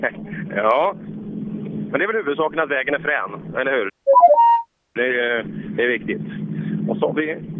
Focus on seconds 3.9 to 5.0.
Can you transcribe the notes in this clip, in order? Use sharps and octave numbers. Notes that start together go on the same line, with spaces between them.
C#5
B5
F5
D5
A#5